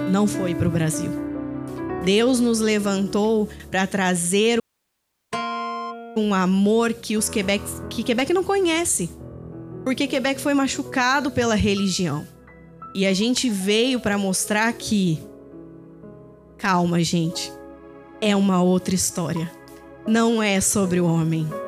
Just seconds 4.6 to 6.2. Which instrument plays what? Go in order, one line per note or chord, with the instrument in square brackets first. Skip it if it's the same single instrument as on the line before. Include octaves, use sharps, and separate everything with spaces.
[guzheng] A#3 [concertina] C6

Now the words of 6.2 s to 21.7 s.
um amor que os Quebec, que Quebec não conhece. Porque Quebec foi machucado pela religião. E a gente veio para mostrar que Calma, gente. É uma outra história. Não é sobre o homem,